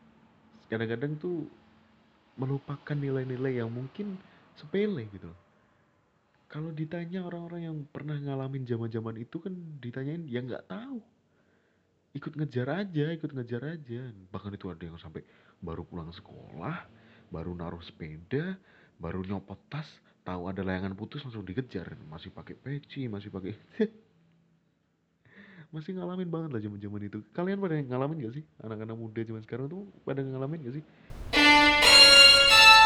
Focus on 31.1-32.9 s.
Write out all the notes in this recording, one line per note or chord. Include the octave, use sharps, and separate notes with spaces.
D4
C#5 F6
A5 E6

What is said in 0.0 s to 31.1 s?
Kadang-kadang tuh melupakan nilai-nilai yang mungkin sepele gitu Kalau ditanya orang-orang yang pernah ngalamin zaman-zaman itu kan ditanyain ya nggak tahu ikut ngejar aja ikut ngejar aja. Bahkan itu ada yang sampai baru pulang sekolah baru naruh sepeda baru nyopot tas tahu ada layangan putus langsung dikejar. Masih pakai peci masih pakai masih ngalamin banget lah zaman zaman itu. Kalian pada ngalamin gak sih? Anak-anak muda zaman sekarang tuh pada ngalamin gak sih?